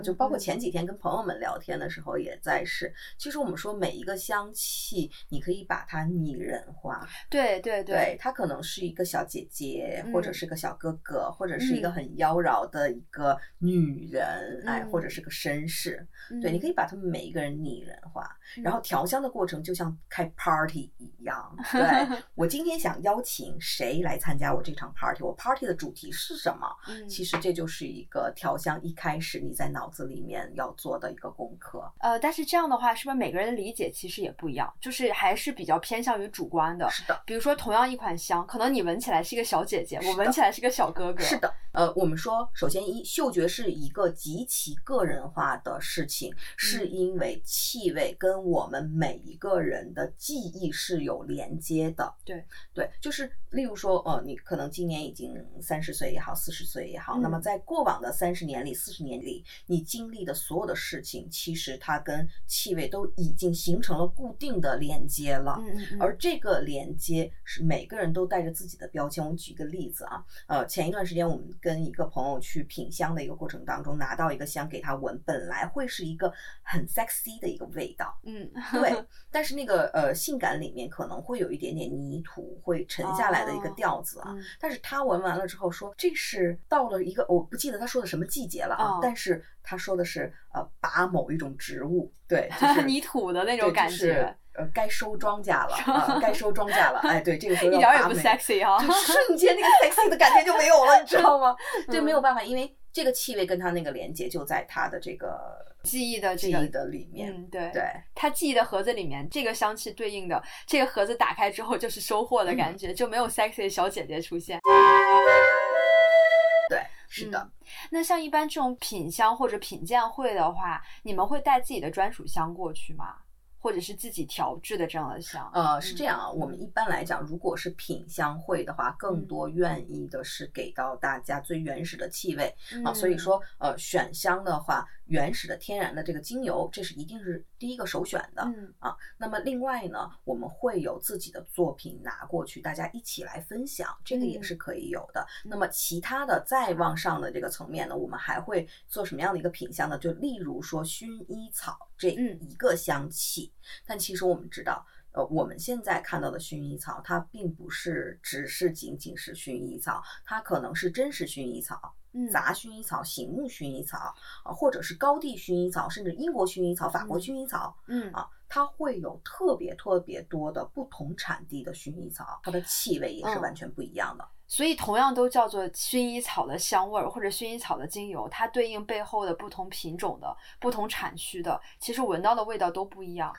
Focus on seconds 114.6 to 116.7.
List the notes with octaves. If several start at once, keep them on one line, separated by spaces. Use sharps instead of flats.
G4 C#5 B5 C6
B5
C5 D5 D#5 F#6
C#5
E5